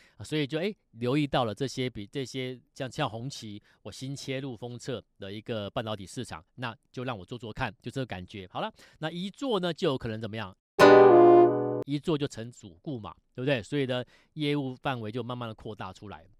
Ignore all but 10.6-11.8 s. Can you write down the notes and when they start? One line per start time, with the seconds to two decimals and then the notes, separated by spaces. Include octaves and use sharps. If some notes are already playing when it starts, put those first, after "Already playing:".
10.79 B2 G#3 B3 D4 G4
11.11 F4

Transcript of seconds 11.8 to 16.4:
一做就成主顾嘛，对不对？所以呢业务范围就慢慢的扩大出来。